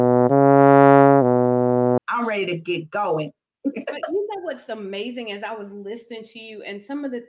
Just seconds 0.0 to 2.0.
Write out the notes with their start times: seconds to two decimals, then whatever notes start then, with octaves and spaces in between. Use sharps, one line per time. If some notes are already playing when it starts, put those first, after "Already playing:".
Already playing: B2
0.30 C#3
1.22 B2